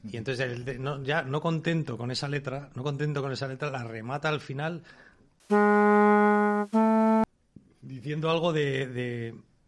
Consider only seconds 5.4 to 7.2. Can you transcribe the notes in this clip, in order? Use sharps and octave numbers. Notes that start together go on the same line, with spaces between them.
G#3
A3